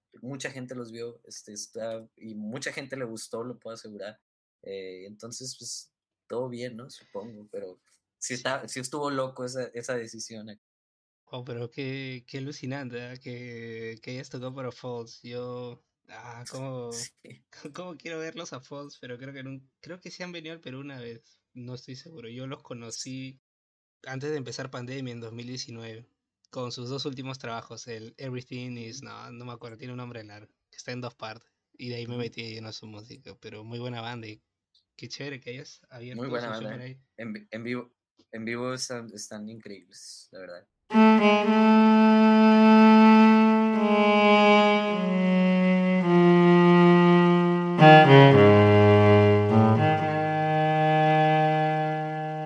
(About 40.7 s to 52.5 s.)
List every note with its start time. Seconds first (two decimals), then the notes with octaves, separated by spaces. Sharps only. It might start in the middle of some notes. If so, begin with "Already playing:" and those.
40.92 A3
41.21 G#3
41.49 A3
43.78 G#3
44.92 F#3
46.07 F3
47.79 D#3
48.07 C#3
48.36 G#2
49.50 A2
49.79 D#3
50.08 D#3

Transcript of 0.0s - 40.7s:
mucha gente los vio este, está, y mucha gente le gustó, lo puedo asegurar. Eh, entonces, pues todo bien, ¿no? Supongo, pero sí, está, sí estuvo loco esa, esa decisión. Oh, pero qué, qué alucinante ¿eh? que, que hayas tocado para Falls. Yo, ah, ¿cómo, ¿cómo quiero verlos a Falls? Pero creo que, no, creo que sí han venido al Perú una vez. No estoy seguro. Yo los conocí antes de empezar pandemia en 2019 con sus dos últimos trabajos, el Everything is, no, no me acuerdo, tiene un nombre largo, está en dos partes. Y de ahí me metí lleno a su música, pero muy buena banda y qué chévere que hayas abierto. Muy buena banda. En, en, vivo, en vivo están, increíbles, la verdad.